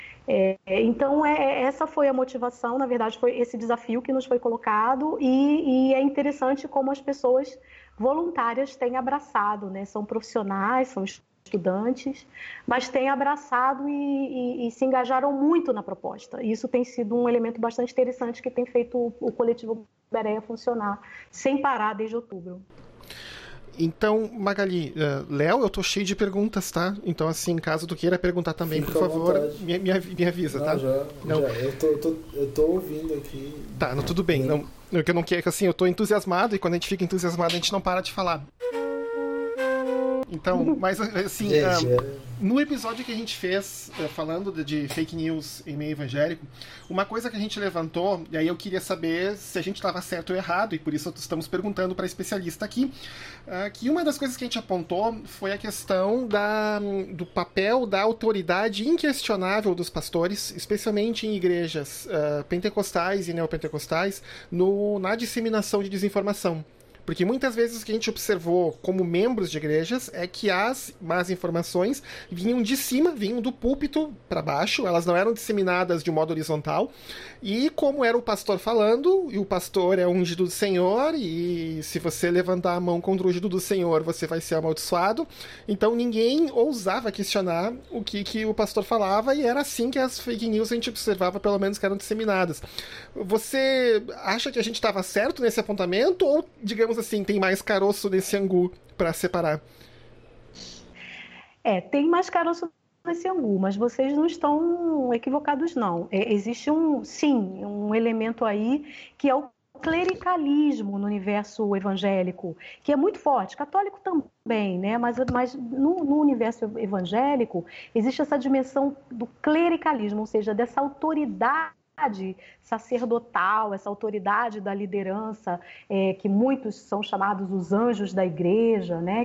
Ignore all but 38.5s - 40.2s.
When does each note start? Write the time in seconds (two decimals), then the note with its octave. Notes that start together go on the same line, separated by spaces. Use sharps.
38.61 B4
38.72 C#4 A#4
39.14 C#4
39.57 C4 C5
39.85 B4